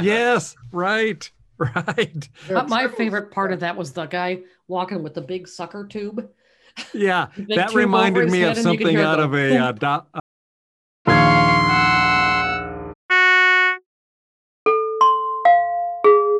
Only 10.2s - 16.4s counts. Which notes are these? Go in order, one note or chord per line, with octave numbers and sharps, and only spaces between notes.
A#1 D#2 F5 C6 C#6 G#6
F#5 E6
F#4
A4
C6
F5
G#4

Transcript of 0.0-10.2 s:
us. Yes, right. Right. Yeah, Uh, my favorite part of that was the guy walking with the big sucker tube. Yeah, that tube reminded me of and you can something out of a uh, do,